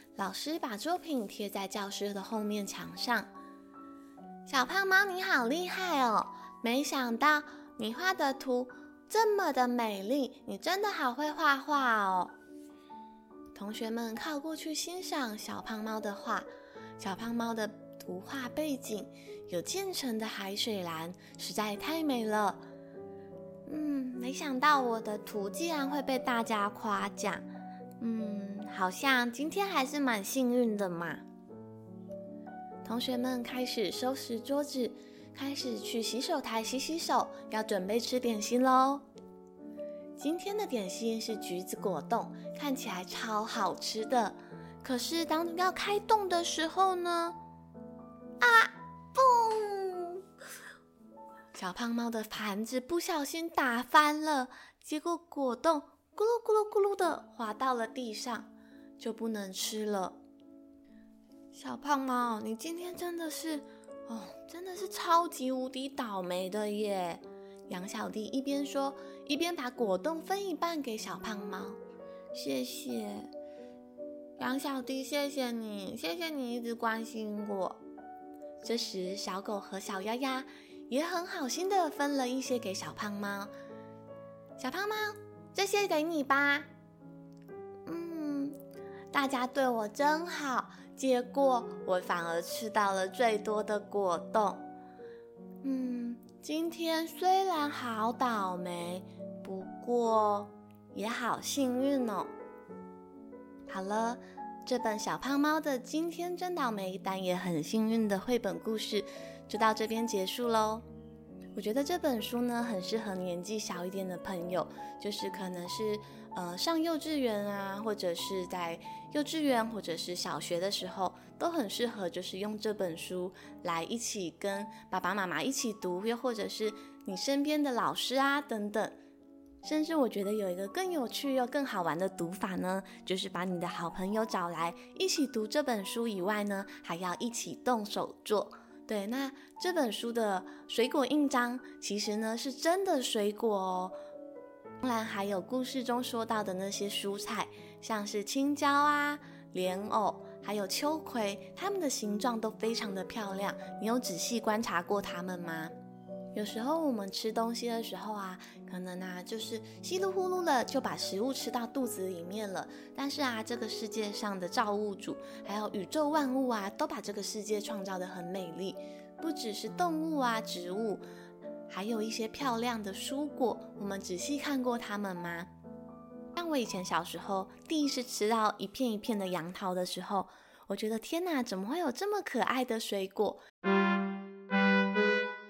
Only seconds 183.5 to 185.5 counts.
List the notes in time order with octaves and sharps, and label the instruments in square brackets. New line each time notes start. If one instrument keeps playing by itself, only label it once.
[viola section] G3 [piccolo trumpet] F4
[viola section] G3 [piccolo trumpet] B4
[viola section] G#3 [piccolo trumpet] B4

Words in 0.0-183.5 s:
老师把作品贴在教室的后面墙上。小胖猫，你好厉害哦！没想到。你画的图这么的美丽，你真的好会画画哦！同学们靠过去欣赏小胖猫的画，小胖猫的图画背景有渐层的海水蓝，实在太美了。没想到我的图竟然会被大家夸奖。嗯，好像今天还是蛮幸运的嘛。同学们开始收拾桌子。开始去洗手台洗洗手，要准备吃点心喽。今天的点心是橘子果冻，看起来超好吃的。可是当要开动的时候呢？啊！嘣！小胖猫的盘子不小心打翻了，结果果冻咕噜咕噜咕噜的滑到了地上，就不能吃了。小胖猫，你今天真的是……哦，真的是超级无敌倒霉的耶！杨小弟一边说，一边把果冻分一半给小胖猫。谢谢，杨小弟，谢谢你，谢谢你一直关心我。这时，小狗和小鸭鸭也很好心的分了一些给小胖猫。小胖猫，这些给你吧。嗯，大家对我真好。结果我反而吃到了最多的果冻。嗯，今天虽然好倒霉，不过也好幸运哦。好了，这本小胖猫的今天真倒霉，但也很幸运的绘本故事就到这边结束喽。我觉得这本书呢，很适合年纪小一点的朋友，就是可能是呃上幼稚园啊，或者是在幼稚园或者是小学的时候，都很适合，就是用这本书来一起跟爸爸妈妈一起读，又或者是你身边的老师啊等等。甚至我觉得有一个更有趣又更好玩的读法呢，就是把你的好朋友找来一起读这本书以外呢，还要一起动手做。对，那这本书的水果印章其实呢是真的水果哦。当然还有故事中说到的那些蔬菜，像是青椒啊、莲藕，还有秋葵，它们的形状都非常的漂亮。你有仔细观察过它们吗？有时候我们吃东西的时候啊，可能啊就是稀里呼噜的就把食物吃到肚子里面了。但是啊，这个世界上的造物主，还有宇宙万物啊，都把这个世界创造得很美丽。不只是动物啊，植物，还有一些漂亮的蔬果。我们仔细看过它们吗？像我以前小时候第一次吃到一片一片的杨桃的时候。我觉得天哪，怎么会有这么可爱的水果？